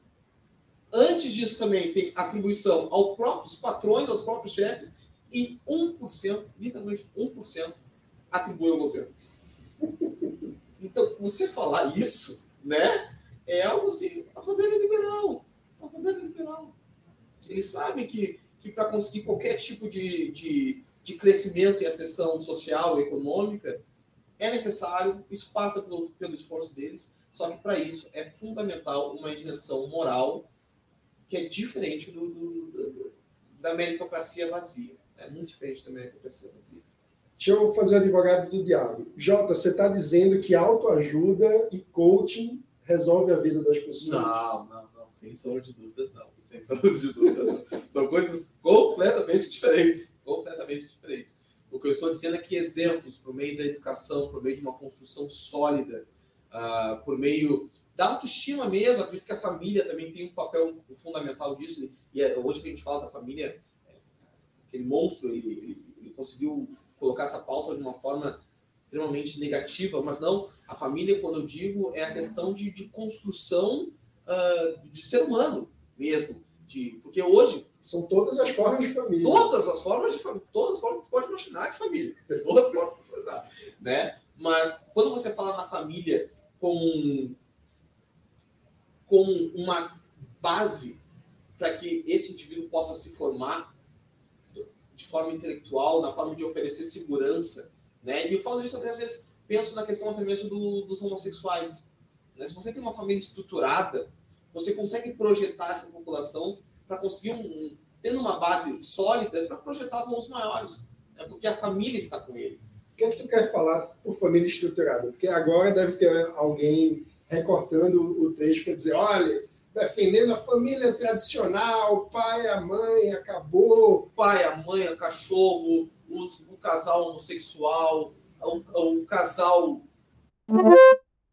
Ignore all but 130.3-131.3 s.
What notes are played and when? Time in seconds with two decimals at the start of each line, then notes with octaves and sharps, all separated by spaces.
130.51 A3
130.57 F#4
130.62 A3
130.68 F4
130.74 C5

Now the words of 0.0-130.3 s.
Antes disso também tem atribuição aos próprios patrões, aos próprios chefes, e 1%, literalmente 1%, atribui ao governo. Então, você falar isso, né, é algo assim, a família é liberal, a família é liberal. Eles sabem que, que para conseguir qualquer tipo de, de, de crescimento e acessão social e econômica, é necessário, isso passa pelo, pelo esforço deles, só que para isso é fundamental uma injeção moral que é diferente do, do, do, da meritocracia vazia. É muito diferente da meritocracia vazia. Deixa eu fazer o advogado do diabo. Jota, você está dizendo que autoajuda e coaching resolve a vida das pessoas? Não, não sem sombra de dúvidas, não. Sem sombra de dúvidas, não. São coisas completamente diferentes. Completamente diferentes. O que eu estou dizendo é que exemplos por meio da educação, por meio de uma construção sólida, uh, por meio da autoestima mesmo, acredito que a família também tem um papel fundamental disso. E é, hoje que a gente fala da família, é, aquele monstro, ele, ele, ele conseguiu colocar essa pauta de uma forma extremamente negativa, mas não, a família, quando eu digo, é a questão de, de construção uh, de ser humano mesmo. De, porque hoje. São todas as formas de família. Todas as formas de família. Todas as formas que pode imaginar de família. Todas as formas de família. Né? Mas quando você fala na família como, um, como uma base para que esse indivíduo possa se formar de forma intelectual, na forma de oferecer segurança, né? E eu falo isso até às vezes, penso na questão até mesmo do, dos homossexuais. Né? Se você tem uma família estruturada, você consegue projetar essa população para conseguir, um, tendo uma base sólida, para projetar voos maiores. É porque a família está com ele. O que é que tu quer falar por família estruturada? Porque agora deve ter alguém recortando o texto para dizer, olha, defendendo a família tradicional, pai, a mãe, acabou. Pai, a mãe, cachorro, os, o casal homossexual, o, o casal